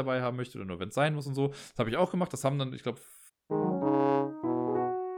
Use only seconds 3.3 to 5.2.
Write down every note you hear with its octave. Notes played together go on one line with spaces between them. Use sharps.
D#3 G#3
F#3
C#4
C#3 D#4
B2 E4
G#4
F#4